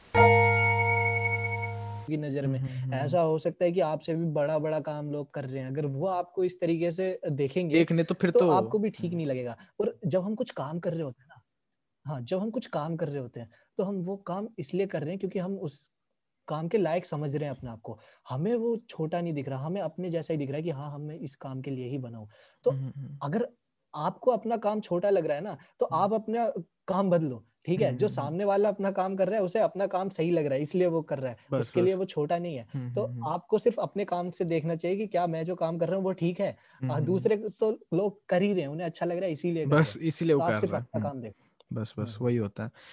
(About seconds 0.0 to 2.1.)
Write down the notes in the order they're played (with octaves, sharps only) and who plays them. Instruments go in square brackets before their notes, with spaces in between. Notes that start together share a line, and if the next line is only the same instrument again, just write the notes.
[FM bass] G#2 [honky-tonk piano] A#4 F5 [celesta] A5 A#5 [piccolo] C#7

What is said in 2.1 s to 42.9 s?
की नज़र में। हम्म, हम्म, ऐसा हो सकता है कि आपसे भी बड़ा बड़ा काम लोग कर रहे हैं अगर वो आपको इस तरीके से देखेंगे देखने तो फिर तो तो आपको भी ठीक नहीं लगेगा। और जब हम कुछ काम कर रहे होते हैं ना हाँ जब हम कुछ काम कर रहे होते हैं तो हम वो काम इसलिए कर रहे हैं क्योंकि हम उस काम के लायक समझ रहे हैं अपने आप को। हमें वो छोटा नहीं दिख रहा हमें अपने जैसा ही दिख रहा है कि हाँ हम इस काम के लिए ही बना हूँ तो हम्म, हम्म, अगर आपको अपना काम छोटा लग रहा है ना तो हम्म। आप अपना काम बदलो ठीक है? हम्म, जो हम्म, हम्म। सामने वाला अपना काम कर रहा है उसे अपना काम सही लग रहा है इसलिए वो कर रहा है। बस उसके बस, लिए वो छोटा नहीं है। हम्म, तो हम्म, हम्म, आपको सिर्फ़ अपने काम से देखना चाहिए कि क्या मैं जो काम कर रहा हूँ वो ठीक है। हम्म, हम्म, दूसरे तो लोग कर ही रहे हैं उन्हें अच्छा लग रहा है इसीलिए बस इसीलिए तो आप सिर्फ़ अपना हम्म। काम देखो। बस बस हम्म, वही होता है।